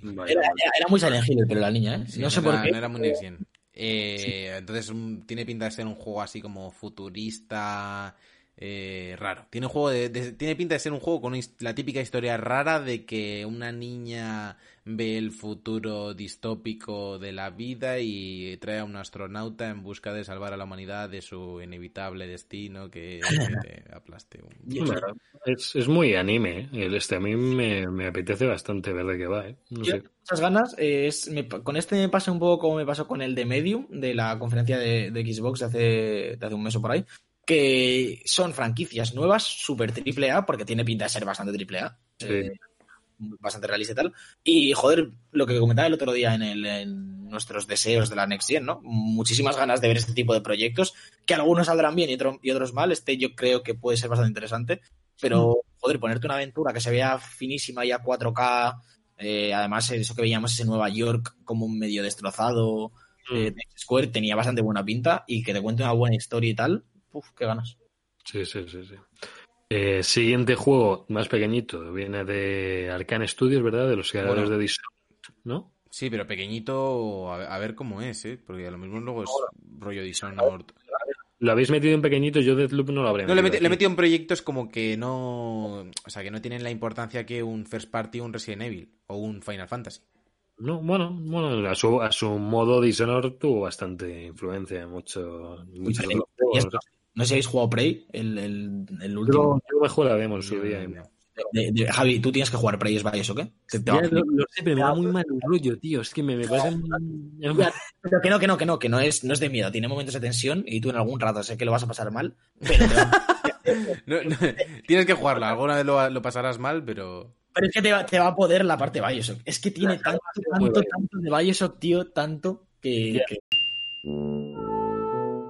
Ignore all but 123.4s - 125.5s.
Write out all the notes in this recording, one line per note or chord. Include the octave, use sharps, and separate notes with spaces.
F7
D2
A1 A4
B2